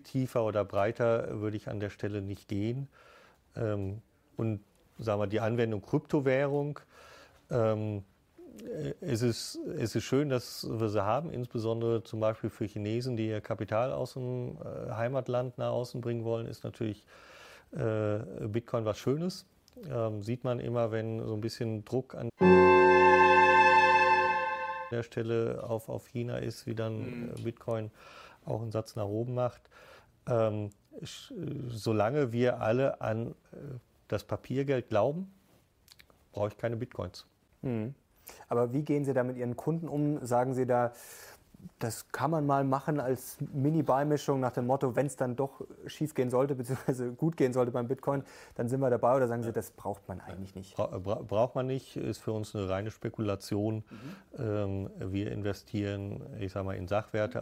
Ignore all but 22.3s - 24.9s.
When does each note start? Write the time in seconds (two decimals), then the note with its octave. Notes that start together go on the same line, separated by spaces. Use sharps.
22.41 F#2 C5 A5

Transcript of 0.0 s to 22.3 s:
tiefer oder breiter würde ich an der Stelle nicht gehen. Ähm, und sagen wir, die Anwendung Kryptowährung, ähm, äh, es ist, es ist schön, dass wir sie haben, insbesondere zum Beispiel für Chinesen, die ihr Kapital aus dem Heimatland nach außen bringen wollen, ist natürlich Bitcoin was Schönes ähm, sieht man immer, wenn so ein bisschen Druck an